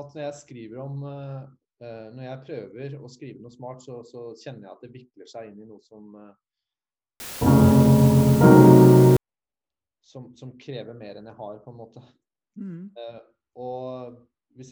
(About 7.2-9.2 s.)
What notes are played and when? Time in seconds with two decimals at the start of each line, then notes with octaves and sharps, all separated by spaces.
7.41 F1 F2 C#3
8.41 C3 F#3 A3 D#4 A#4